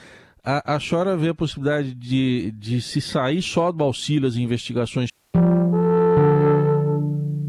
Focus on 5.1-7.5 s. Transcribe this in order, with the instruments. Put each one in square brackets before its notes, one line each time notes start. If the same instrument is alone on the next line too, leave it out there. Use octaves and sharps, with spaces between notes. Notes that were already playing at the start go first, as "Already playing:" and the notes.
[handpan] F3 [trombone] G3
[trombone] A4
[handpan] D3